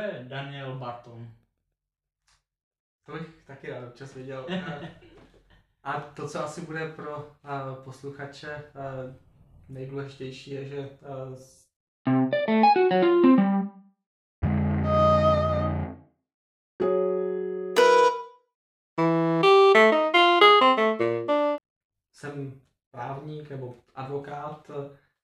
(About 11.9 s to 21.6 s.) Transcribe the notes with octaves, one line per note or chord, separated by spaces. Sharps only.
C3
D5
A3
G#5
F#4
F#3
F4
C4
G3
F2 D3 G#3
D#5
F#3 G#4 C#5
E4 A#4 B4
E3
G4
A3
D#4
F4
G#4
C4
A3
A#2
D4